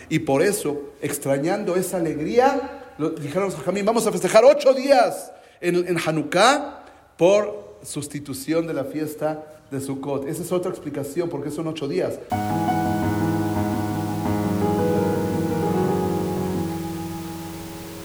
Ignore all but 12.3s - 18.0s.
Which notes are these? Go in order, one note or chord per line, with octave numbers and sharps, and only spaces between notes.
G#2 F#5
E3 G#5
E3 F#5
G#2
G#2
E3
E3
G#2
G#2
E3
E3
G#2
F#2
E3 G#4
E3 B4
G#4
F#2 A#4
F#2
E3
E3 A#4
F#2 G#4
F#4
F#2 G#4
E3
E3
F#2
E3